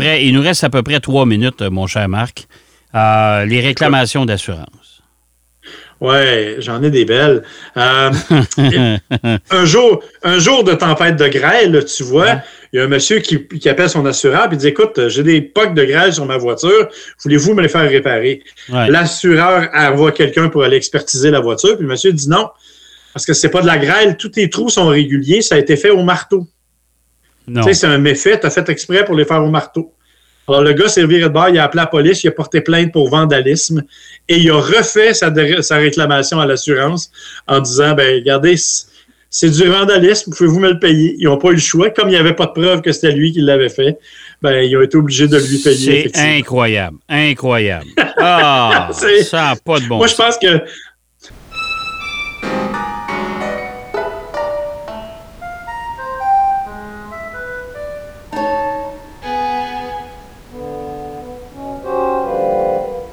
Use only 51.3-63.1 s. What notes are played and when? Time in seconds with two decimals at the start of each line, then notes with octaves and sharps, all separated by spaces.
51.53 E6
52.01 D6
52.42 B2 D#3 F3 G3 G#3 C4
52.74 G#5 A#5 D6 D#6 F#6 A6
53.08 A1 G2 F#3 G#3 C#6 C#7
53.41 B4 D5 D#5 F#5
53.58 C#7
53.94 G#4 A4 B4 E5
54.34 D5 A#5
54.88 A3
55.41 F5
55.67 A#5
55.98 C5
56.20 G5
56.65 G#3
57.11 E5
57.34 B4
57.75 D5
58.33 D#4 C#5 A5
59.22 B3 G#4
60.51 D3 B3
61.52 B2 C#4
61.84 C#4 F#4 G4 C5
62.24 D3 F3 G3 A#3 B4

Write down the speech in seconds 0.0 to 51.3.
près, il nous reste à peu près trois minutes, mon cher Marc. Euh, les réclamations d'assurance. Ouais, j'en ai des belles. Euh, un, jour, un jour de tempête de grêle, tu vois, Ouais. il y a un monsieur qui, qui appelle son assureur et dit Écoute, j'ai des pocs de grêle sur ma voiture, voulez-vous me les faire réparer? Ouais. L'assureur envoie quelqu'un pour aller expertiser la voiture, puis le monsieur dit non, parce que c'est pas de la grêle, tous tes trous sont réguliers, ça a été fait au marteau. Non. Tu sais, c'est un méfait, tu as fait exprès pour les faire au marteau. Alors, le gars s'est viré de bord, il a appelé la police, il a porté plainte pour vandalisme et il a refait sa, réclamation à l'assurance en disant ben regardez, c'est du vandalisme, pouvez-vous me le payer? Ils n'ont pas eu le choix. Comme il n'y avait pas de preuve que c'était lui qui l'avait fait, ben ils ont été obligés de lui payer. C'est incroyable, incroyable. Ah, ça n'a pas de bon Moi, je pense que,